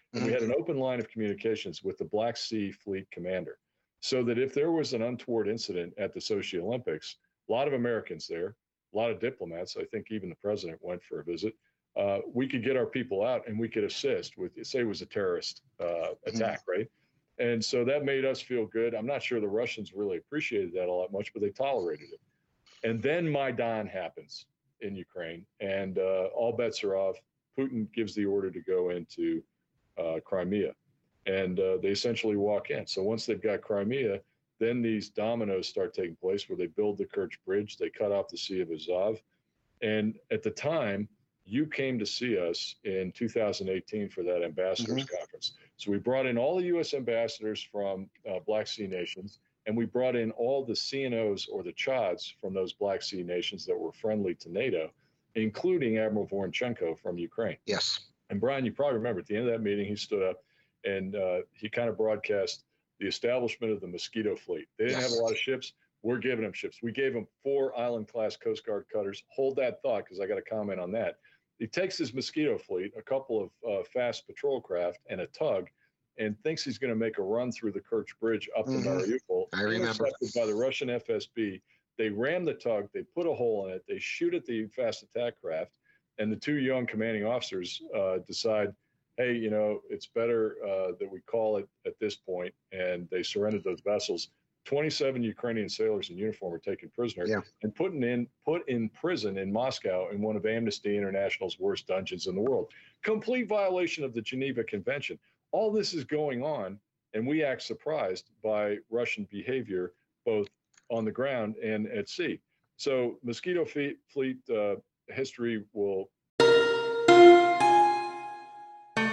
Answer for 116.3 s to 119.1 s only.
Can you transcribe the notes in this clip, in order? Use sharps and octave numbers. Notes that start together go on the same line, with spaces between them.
A#4
F4
G#5
A3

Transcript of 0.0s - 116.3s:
And we had an mm-hmm. open line of communications with the Black Sea Fleet commander so that if there was an untoward incident at the Sochi Olympics, a lot of Americans there, a lot of diplomats, I think even the president went for a visit. Uh, we could get our people out and we could assist with, say, it was a terrorist uh, attack, mm-hmm. right? And so that made us feel good. I'm not sure the Russians really appreciated that all that much, but they tolerated it. And then Maidan happens in Ukraine, and uh, all bets are off. Putin gives the order to go into uh, Crimea, and uh, they essentially walk in. So once they've got Crimea, then these dominoes start taking place where they build the Kerch Bridge, they cut off the Sea of Azov. And at the time, you came to see us in 2018 for that ambassadors mm-hmm. conference. So we brought in all the U.S. ambassadors from uh, Black Sea nations, and we brought in all the CNOs or the CHODs from those Black Sea nations that were friendly to NATO, including Admiral Voronchenko from Ukraine. Yes. And Brian, you probably remember at the end of that meeting, he stood up and uh, he kind of broadcast the establishment of the Mosquito Fleet. They didn't yes. have a lot of ships. We're giving them ships. We gave them four island class Coast Guard cutters. Hold that thought because I got a comment on that. He takes his Mosquito fleet, a couple of uh, fast patrol craft, and a tug, and thinks he's going to make a run through the Kerch Bridge up mm-hmm. to Mariupol. I remember. By the Russian FSB. They ram the tug, they put a hole in it, they shoot at the fast attack craft, and the two young commanding officers uh, decide, hey, you know, it's better uh, that we call it at this point, and they surrendered those vessels. 27 Ukrainian sailors in uniform were taken prisoner yeah. and put in put in prison in Moscow in one of Amnesty International's worst dungeons in the world. Complete violation of the Geneva Convention. All this is going on, and we act surprised by Russian behavior both on the ground and at sea. So Mosquito Fleet, fleet uh, history will